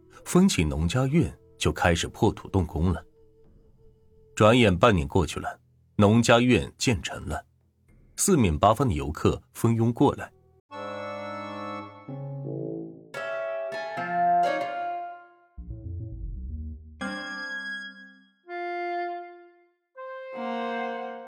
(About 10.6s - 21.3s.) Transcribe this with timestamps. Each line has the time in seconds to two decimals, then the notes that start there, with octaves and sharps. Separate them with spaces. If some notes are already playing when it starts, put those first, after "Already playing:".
10.72 G#2 D4 C#6 E6
12.08 C#3 C4 C#4
12.44 A1
13.14 C#4 G4 E5
13.72 A3 G#5
13.97 F3 C4 F4
14.43 D#4 C#5 D5 F5
14.61 F4
15.58 A#1
15.70 A2
15.84 F2
16.00 A2
16.12 A1
16.23 F1
16.35 B1
16.49 D#2
17.01 G3 C4 D4 F6 G#6
18.46 F4
19.97 C5
20.35 A#3 F#5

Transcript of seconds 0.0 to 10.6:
风起农家院就开始破土动工了。转眼半年过去了，农家院建成了，四面八方的游客蜂拥过来，